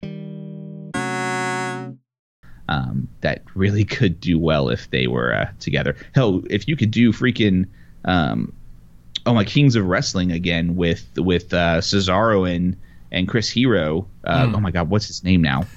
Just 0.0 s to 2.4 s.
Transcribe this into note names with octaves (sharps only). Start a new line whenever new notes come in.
D#3 G3
C3 F#3 A3 C#4